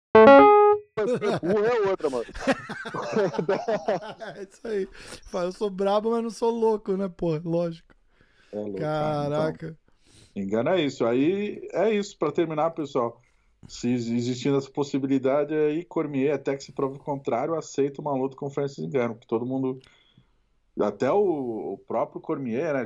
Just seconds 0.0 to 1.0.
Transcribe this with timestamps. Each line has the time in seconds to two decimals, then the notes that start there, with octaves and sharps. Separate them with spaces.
0.15 A3
0.27 C#4
0.39 G#4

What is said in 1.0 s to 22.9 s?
coisa, burro é outra, mano. É isso aí. Eu sou brabo, mas não sou louco, né, pô? Lógico. É louco, cara. Caraca. Então, engano é isso. Aí é isso. Pra terminar, pessoal. Se existindo essa possibilidade, aí Cormier, até que se prove o contrário, aceita uma luta com o Francis Engano. Que todo mundo. Até o, o próprio Cormier, né?